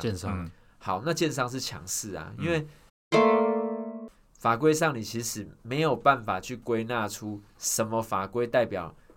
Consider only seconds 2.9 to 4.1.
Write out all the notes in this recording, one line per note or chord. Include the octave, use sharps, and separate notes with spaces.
A3 A#3 D5 C6